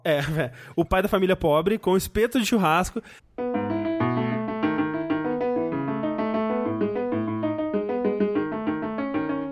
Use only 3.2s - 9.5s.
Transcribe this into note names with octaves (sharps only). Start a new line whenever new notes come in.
B3
G#2
E4
E4
B2
A3
A3
A3
D#3
D#3
E4
D#3
B3
B3
E3
C#3
A3
D#4
A3
A3
B3
A2
G#3
B3
A2
A2
D#4
D#4
G#3
B3
G#3
G#3
D#3
A3
D#3
A3
C#4
D#3
C#4